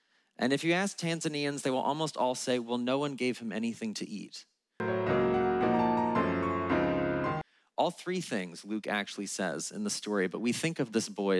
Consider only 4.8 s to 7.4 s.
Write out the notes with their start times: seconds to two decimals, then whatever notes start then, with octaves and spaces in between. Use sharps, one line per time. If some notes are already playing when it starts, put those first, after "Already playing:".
Already playing: A2 F#3 A3 A#4 C5
4.88 C#5
5.06 C#2 C#3 F#3 A#3 D#5
5.34 F#5
5.61 A#2 F3 A#3 D#4 F#5
5.74 A#5
5.79 A5
5.97 A#5
6.15 F#2 F3 A3 C#4 C6
6.43 C#6
6.69 C#2 C#3 F3 C4 D#4 C6
7.24 D#3 C6